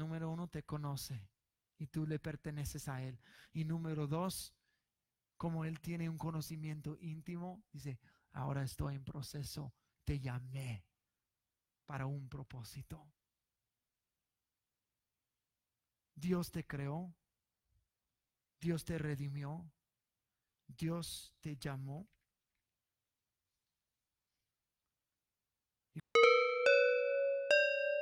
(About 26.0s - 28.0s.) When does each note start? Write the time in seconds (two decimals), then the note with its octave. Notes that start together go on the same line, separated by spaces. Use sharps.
26.15 A#4
26.23 B4
26.66 C#5
27.51 D5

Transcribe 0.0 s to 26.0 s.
Número uno, te conoce y tú le perteneces a Él. Y número dos, como Él tiene un conocimiento íntimo, dice, ahora estoy en proceso, te llamé para un propósito. Dios te creó, Dios te redimió, Dios te llamó. Y